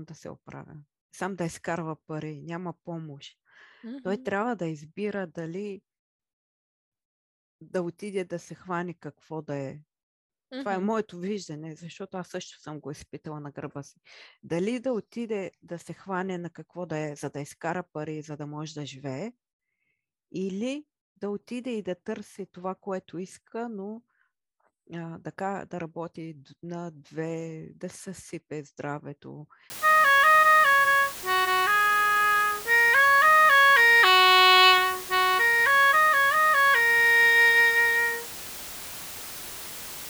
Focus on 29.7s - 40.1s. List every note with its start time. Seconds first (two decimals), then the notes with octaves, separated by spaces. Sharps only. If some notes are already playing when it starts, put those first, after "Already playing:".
29.83 D#5
30.04 C#5
30.24 D#5
30.44 D#5
30.64 C#5
30.85 C#5
31.26 F#4
31.46 F#4
31.67 G#4
32.67 A#4
32.94 C#5
33.22 D#5
33.49 C#5
33.77 A#4
34.03 F#4
35.11 F#4
35.39 A#4
35.66 C#5
35.93 D#5
36.13 C#5
36.33 D#5
36.54 C#5
36.75 A#4